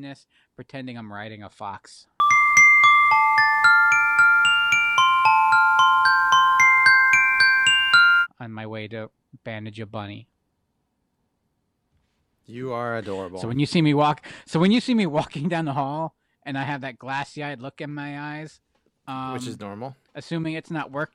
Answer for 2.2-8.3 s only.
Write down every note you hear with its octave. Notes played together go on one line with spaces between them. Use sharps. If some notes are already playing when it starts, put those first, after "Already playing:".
Already playing: D6
C7
C7
D6
A5
A6
F6
D7
F6
F7
D7
C6
A5
F6
C6
G6
C6
C7
G6
D7
G6
F7
F6